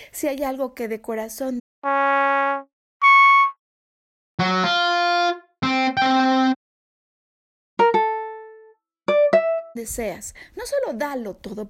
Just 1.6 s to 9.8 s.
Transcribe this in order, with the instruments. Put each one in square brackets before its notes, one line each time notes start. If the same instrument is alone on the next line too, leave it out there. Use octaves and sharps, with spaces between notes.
[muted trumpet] C#4
C#6
[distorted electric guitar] F#3
F4
C4
C4 G5
[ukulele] A#4
A4
D5
E5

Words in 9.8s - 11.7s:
deseas. No solo dalo todo